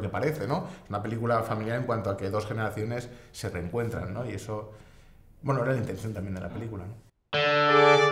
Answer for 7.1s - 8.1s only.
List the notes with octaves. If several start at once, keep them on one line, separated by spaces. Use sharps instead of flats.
D3
G#4 A4 D5